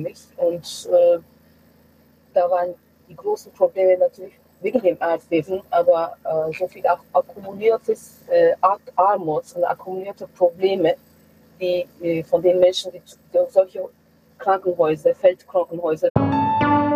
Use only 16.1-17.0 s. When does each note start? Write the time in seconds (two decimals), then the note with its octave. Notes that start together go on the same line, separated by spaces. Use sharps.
16.16 G#2 C#4 C#5
16.32 A5
16.61 D2 G#2 B3 D4